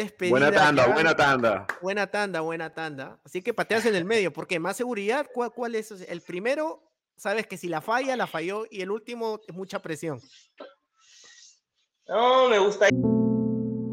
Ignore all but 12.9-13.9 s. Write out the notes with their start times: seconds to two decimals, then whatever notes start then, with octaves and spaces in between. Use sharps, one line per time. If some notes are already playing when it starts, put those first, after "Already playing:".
Already playing: B2 F#3 C4
13.03 A3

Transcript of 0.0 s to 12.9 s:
despedida. buena tanda, ya. buena tanda. Buena tanda, buena tanda. Así que pateas en el medio, porque más seguridad, ¿cuál, cuál es? El primero, sabes que si la falla, la falló, y el último es mucha presión. No, me gusta